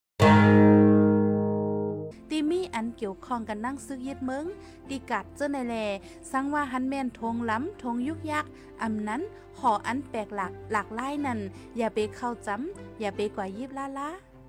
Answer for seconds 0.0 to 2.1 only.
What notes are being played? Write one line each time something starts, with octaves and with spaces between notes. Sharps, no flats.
G#2 D#3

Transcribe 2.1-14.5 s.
ตีมีอันเกี่ยวข้องกันนั่งซึกยึดเมืองตีกัดเจ้าในแลสังว่าหันแม่นทงล้ำทงยุกยักอำนั้นหออันแปลกหลักหลากหลายนั่นอย่าไปเข้าจำอย่าไปกว่ายิบลาลา